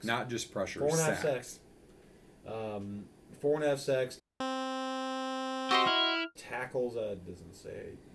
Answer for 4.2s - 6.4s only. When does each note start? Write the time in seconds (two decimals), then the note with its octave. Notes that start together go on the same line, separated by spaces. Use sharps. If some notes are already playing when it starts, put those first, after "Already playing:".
4.40 C4
5.71 F#4 G4 D#5 C6 E6
5.87 E4 F6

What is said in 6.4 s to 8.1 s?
Tackles. Uh, doesn't say